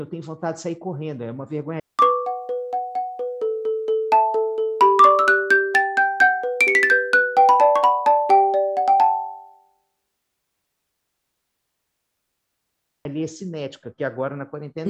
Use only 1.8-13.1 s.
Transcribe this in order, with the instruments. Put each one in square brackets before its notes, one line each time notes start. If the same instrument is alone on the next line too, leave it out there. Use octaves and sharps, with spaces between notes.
[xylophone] D6
B4 C#6
F#5
B4
F#5
F#5
B4
A4
A4
A4
E5 A5
A4
A4
G4 B5
D6
D5 C#6
E6
G4 F#6
G4 G6
G5 A6
G5 G6
F#5 G6
B4
D7
G4 C#7
B6
A6
B4 G6
B4 F#6
B4 G5
B5
D5 A5
C#6
F#5 B5
D5 A5
G4 G5
D5
F#5
G5
F#5 A5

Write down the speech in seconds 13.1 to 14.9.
alheia cinética, que agora na quarentena